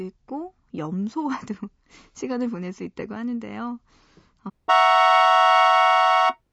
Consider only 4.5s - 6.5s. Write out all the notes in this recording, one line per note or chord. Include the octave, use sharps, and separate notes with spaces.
E5 F#5 A#5 C#6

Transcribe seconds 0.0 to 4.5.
있고, 염소와도 시간을 보낼 수 있다고 하는데요. 어,